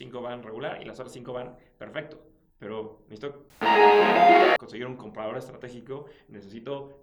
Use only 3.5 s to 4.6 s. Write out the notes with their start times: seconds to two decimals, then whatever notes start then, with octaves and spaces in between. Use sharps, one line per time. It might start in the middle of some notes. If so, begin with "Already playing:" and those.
3.62 A2 A#5
3.76 G#2 G#4
4.00 G#2 F3
4.16 F5
4.29 F4 F#4
4.42 C#5 D#5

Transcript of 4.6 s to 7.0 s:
conseguir un comprador estratégico, necesito